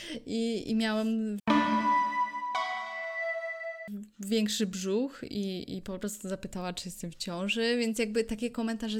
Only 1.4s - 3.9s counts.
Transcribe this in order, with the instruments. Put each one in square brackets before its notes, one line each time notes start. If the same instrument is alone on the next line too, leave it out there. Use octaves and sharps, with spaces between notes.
[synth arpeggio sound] A3 D4 [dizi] B5
[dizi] E5 [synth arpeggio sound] F#5 B5 C#6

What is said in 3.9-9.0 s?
większy brzuch i, i po prostu zapytała, czy jestem w ciąży, więc jakby takie komentarze